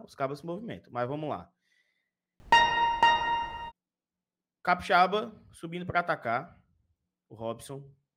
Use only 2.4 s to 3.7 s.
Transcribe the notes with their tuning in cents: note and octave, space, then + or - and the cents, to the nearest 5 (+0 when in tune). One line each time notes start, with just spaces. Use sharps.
A#5 +0
A#5 +0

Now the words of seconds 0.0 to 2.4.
Os cabas se movimentam. Mas vamos lá.